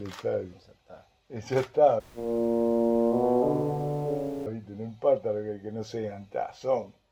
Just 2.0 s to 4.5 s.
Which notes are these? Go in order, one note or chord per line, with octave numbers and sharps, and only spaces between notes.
A#2
B2
D3
C#3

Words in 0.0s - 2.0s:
del estadio. Eso está.